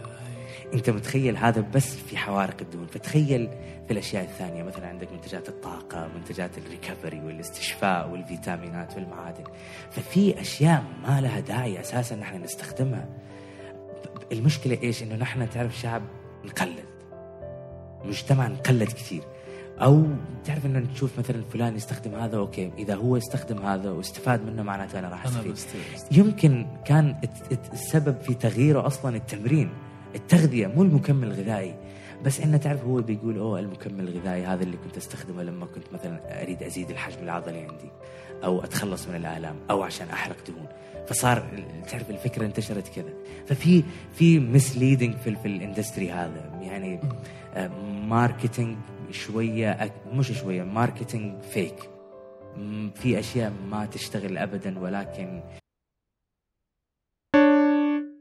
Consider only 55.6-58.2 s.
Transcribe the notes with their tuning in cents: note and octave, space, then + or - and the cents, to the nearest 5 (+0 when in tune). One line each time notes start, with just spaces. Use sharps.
D4 +0 C#5 +0